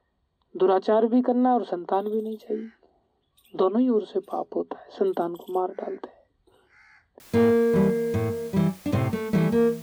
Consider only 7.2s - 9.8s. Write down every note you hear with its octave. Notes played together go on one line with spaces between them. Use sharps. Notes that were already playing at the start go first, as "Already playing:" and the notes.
A2 A#3
E3 G3
A2
E3 G3
D4
A2 C3 C4
A3
E3 G3 A3
A#3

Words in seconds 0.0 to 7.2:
दुराचार भी करना और संतान भी नहीं चाहिए। दोनों ही ओर से पाप होता है, संतान को मार डालते हैं।